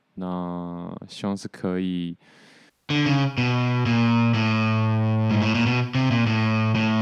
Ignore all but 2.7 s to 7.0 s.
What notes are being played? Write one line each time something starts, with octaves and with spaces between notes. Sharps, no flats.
D3
C#3
B2
A#2
A2
G#2
A2
A#2
B2
C3
A#2
A2
A2